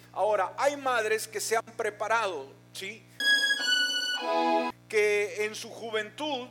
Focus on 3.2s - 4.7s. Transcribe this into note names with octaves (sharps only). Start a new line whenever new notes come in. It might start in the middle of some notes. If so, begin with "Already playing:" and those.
Already playing: G#6
F#6
B3 E4 G#4 G#5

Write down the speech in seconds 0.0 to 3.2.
Ahora, hay madres que se han preparado, ¿sí?